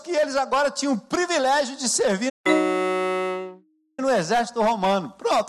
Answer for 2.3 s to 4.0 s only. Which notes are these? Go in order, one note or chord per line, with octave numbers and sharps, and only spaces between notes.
F#3 D#4 D#5